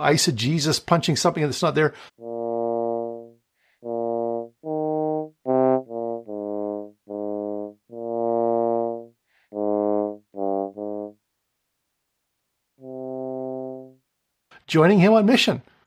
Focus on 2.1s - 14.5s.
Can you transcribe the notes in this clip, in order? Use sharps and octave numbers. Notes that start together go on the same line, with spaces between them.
A#2
A#2
D#3
C3
A#2
G#2
G#2
A#2
G#2
G2
G#2
C3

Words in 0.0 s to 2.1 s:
eisegesis punching something that's not there,